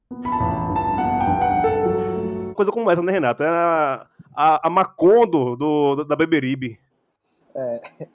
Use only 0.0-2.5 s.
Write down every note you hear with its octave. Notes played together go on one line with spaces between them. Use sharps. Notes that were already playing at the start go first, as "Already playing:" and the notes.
B3
B5
A5
A1
G2
A5
B3 F#5
G5
G2
F#5
G2
A4
F#3
A3